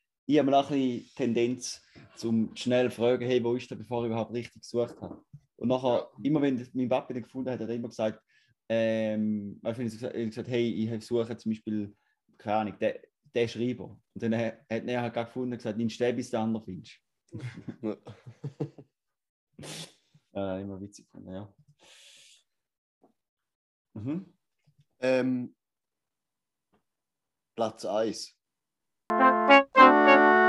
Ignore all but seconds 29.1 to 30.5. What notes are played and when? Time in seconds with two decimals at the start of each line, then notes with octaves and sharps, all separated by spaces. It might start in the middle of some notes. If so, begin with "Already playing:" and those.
Already playing: A3 F4
29.20 C4 C5
29.49 C#4 C#5
29.77 A3 C4 D4 F#4 C5
30.06 C#4 C#5